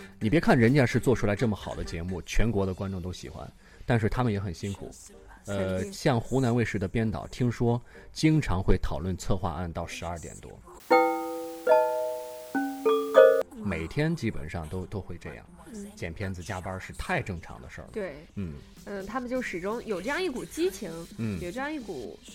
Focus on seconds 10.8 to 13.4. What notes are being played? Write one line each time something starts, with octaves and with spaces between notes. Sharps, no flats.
E4 B4 G5 D#6
B4 D#5 A5
C#4
A4 D6
A#4 C5 C#5 D#5 D6 D#6